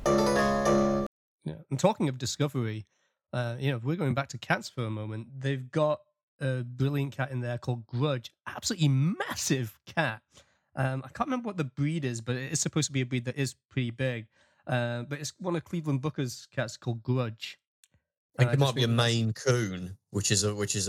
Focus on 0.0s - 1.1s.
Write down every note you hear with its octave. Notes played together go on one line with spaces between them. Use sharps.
C#2 D5
A4
B4
C#3 G#3 C#5
C#2 D5